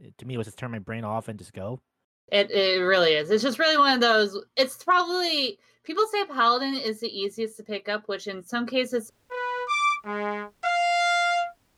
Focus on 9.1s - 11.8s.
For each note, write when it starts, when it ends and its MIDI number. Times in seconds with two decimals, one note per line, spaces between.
9.31 9.63 71
9.68 9.94 86
10.05 10.42 56
10.63 11.45 77